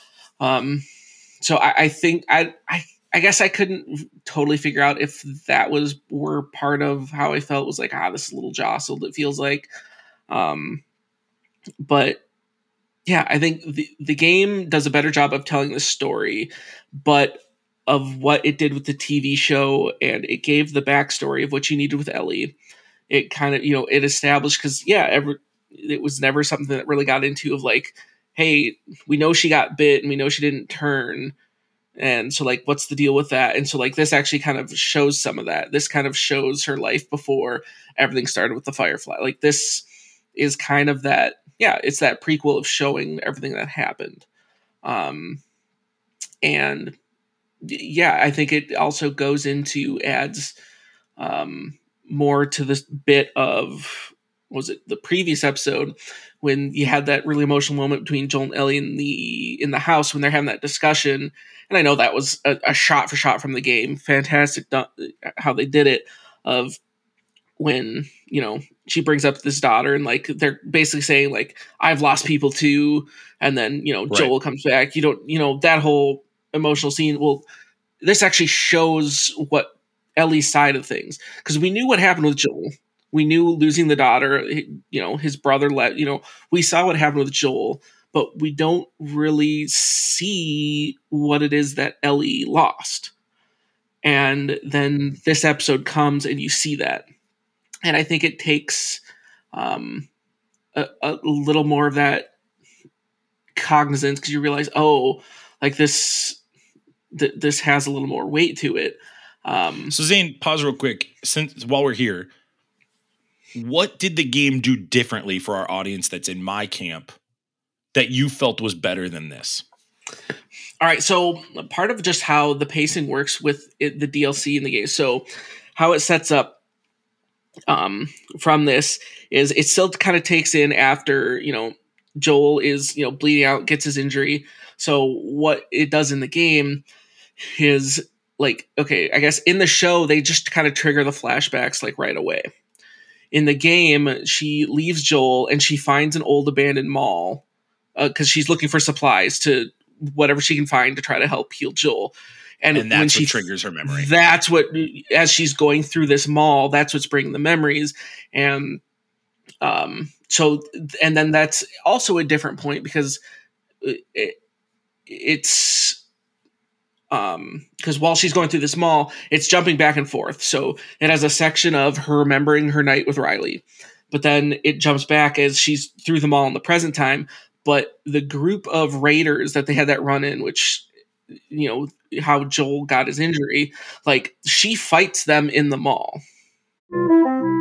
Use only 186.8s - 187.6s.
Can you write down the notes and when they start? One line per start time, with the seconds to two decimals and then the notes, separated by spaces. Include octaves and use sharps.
186.91 E2 C3 G3 F4
187.08 E4
187.23 C4
187.40 C3 G3 E4